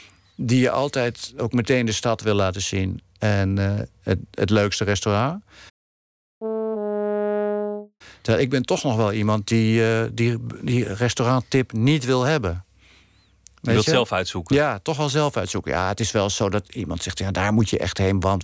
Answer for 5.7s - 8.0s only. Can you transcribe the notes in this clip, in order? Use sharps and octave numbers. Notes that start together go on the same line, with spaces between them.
A3
G#3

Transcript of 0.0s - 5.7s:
Die je altijd ook meteen de stad wil laten zien. En eh, het, het leukste restaurant.